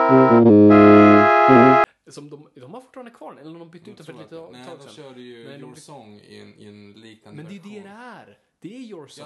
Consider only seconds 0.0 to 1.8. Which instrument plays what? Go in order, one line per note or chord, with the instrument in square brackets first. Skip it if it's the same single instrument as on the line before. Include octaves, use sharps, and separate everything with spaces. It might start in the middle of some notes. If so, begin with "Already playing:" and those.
Already playing: [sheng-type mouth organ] C4 E4 A#4
[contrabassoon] C3
A#2
A#2
G#2
[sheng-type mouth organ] F4 G#4 E5 G#5
[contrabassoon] C3
A#2
C3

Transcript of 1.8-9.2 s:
Som de, de har fortfarande kvar eller har de bytt ut den för ett litet Nej, tag de sedan? körde ju Nej, de Your bytte- Song i en, i en liknande Men det är version. det det är. Det är your song.